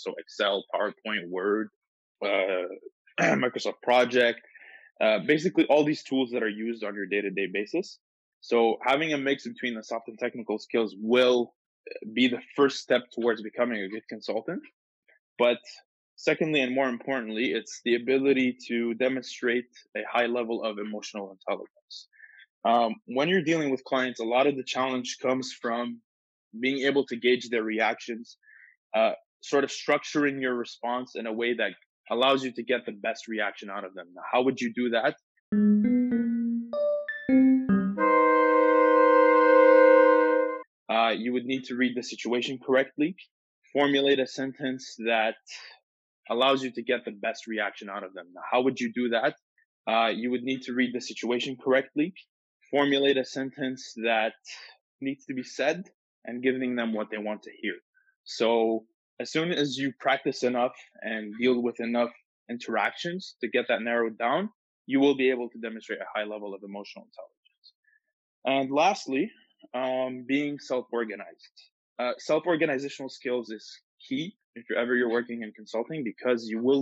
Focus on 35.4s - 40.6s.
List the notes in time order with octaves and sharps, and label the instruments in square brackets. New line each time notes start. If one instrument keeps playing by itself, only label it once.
[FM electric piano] G#3
B3
A#3
D5
A6
C4
G3
[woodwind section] D#4 B4 C5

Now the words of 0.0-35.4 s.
So Excel, PowerPoint, Word, uh, Microsoft Project, uh, basically all these tools that are used on your day to day basis. So having a mix between the soft and technical skills will be the first step towards becoming a good consultant. But secondly, and more importantly, it's the ability to demonstrate a high level of emotional intelligence. Um, when you're dealing with clients, a lot of the challenge comes from being able to gauge their reactions, uh, sort of structuring your response in a way that allows you to get the best reaction out of them. Now, how would you do that?